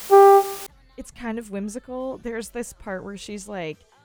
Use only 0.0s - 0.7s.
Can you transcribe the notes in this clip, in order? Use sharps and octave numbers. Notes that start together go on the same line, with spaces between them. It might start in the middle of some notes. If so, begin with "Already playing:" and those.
G4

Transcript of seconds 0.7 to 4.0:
it's kind of whimsical. There's this part where she's like,